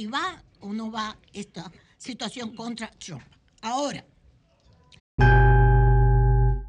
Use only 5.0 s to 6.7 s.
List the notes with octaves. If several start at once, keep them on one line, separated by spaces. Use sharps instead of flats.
G1 B2 G4 G#5 G6